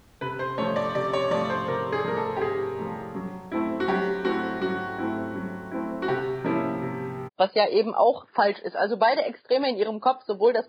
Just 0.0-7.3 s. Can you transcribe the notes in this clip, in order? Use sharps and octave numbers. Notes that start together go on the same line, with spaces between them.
C3 B4
C5
F3 A3 C#5
D5
C3 D5
C#5
F3 A3 D5
C5
C3 A#4
G#4
F3 A3 A#4
A4
G4
C3 G#4
F3 A3
F#3
A3 C4 E4
F#4
F#3 G4
A3 C4 E4 F#4
F#3 F#4
A3 C4 E4
F#3
A3 C4 E4
F#4
C3 G4
F3 A#3 C#4 E4
C3